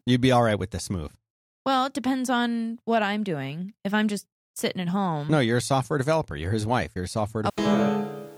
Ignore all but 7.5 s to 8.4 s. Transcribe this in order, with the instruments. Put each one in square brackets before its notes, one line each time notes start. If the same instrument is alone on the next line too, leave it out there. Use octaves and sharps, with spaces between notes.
[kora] E3 [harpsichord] G#3
[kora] D3
C#3
D3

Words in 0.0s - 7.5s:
You'd be all right with this move? Well, it depends on what I'm doing. If I'm just sitting at home. No, you're a software developer. You're his wife. You're a software oh.